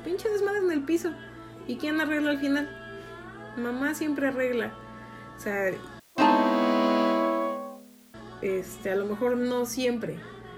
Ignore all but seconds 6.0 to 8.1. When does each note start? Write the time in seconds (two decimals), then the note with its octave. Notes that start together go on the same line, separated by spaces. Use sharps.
6.18 G#3 B3 C4 D#4 E4 C#5 A5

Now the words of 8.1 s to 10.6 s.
este, a lo mejor no siempre,